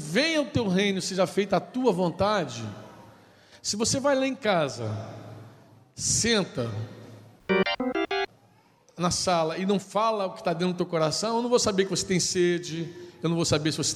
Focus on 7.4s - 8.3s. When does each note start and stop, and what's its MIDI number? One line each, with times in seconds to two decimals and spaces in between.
7.49 7.62 54
7.49 7.62 55
7.49 7.62 66
7.49 7.62 67
7.49 7.62 70
7.49 7.62 74
7.66 7.74 74
7.66 7.74 77
7.66 7.74 79
7.66 7.74 82
7.66 7.74 84
7.80 7.92 59
7.80 7.92 60
7.95 8.05 64
7.95 8.05 67
7.95 8.05 77
8.11 8.24 67
8.11 8.24 77
8.11 8.24 78
8.11 8.24 80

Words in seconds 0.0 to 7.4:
venha o teu reino, seja feita a tua vontade, se você vai lá em casa, senta